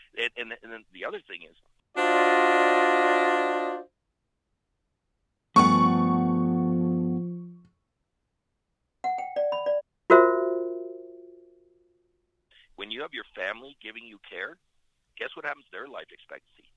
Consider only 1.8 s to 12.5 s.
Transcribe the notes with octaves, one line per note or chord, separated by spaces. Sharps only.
D4 F4 F#4 C5 D5 D#5
G2 F3 A3 B3 F#5 G#5 C#6
F#5
G5
D5
B5
D5
F4 F#4 A#4 C5 E5